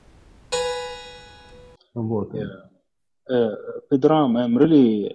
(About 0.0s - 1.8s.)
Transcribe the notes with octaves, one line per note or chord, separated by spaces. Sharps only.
B4 G#5 A#5 B5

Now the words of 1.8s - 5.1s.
and work on it. Yeah. Uh, Pedram, I'm really